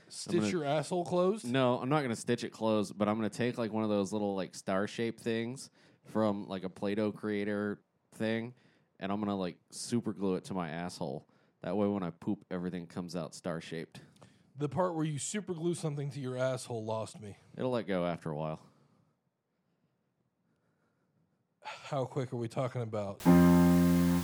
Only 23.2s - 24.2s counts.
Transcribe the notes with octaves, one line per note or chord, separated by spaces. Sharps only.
F2 F3 C4